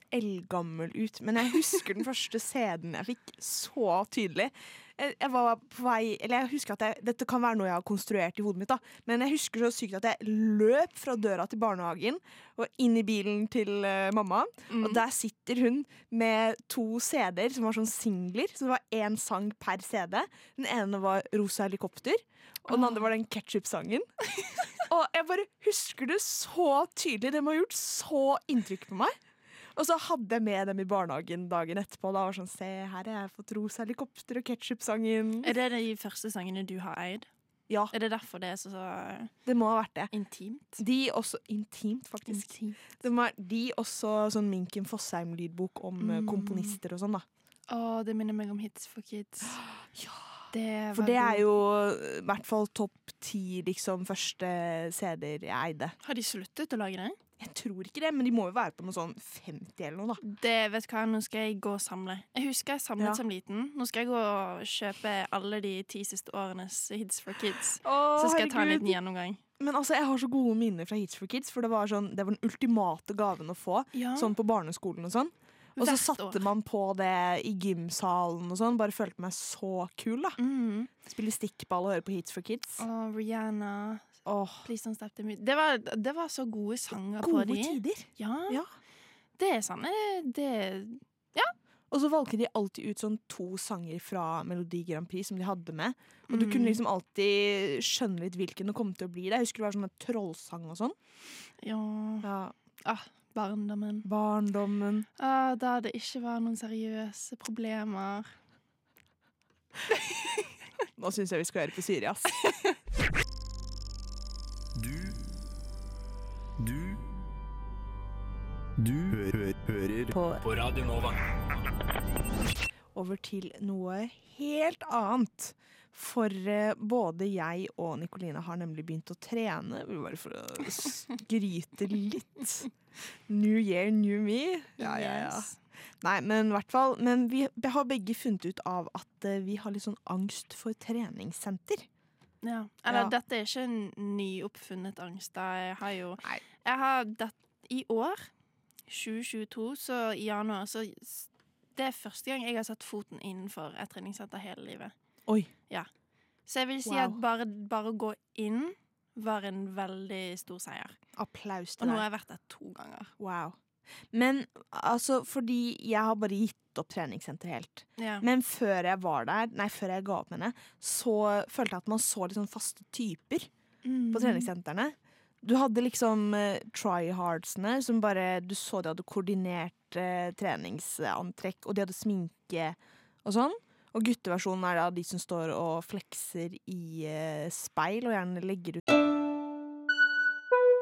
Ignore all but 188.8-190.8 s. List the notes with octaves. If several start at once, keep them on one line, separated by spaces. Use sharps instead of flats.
D4 E5
F#6
B4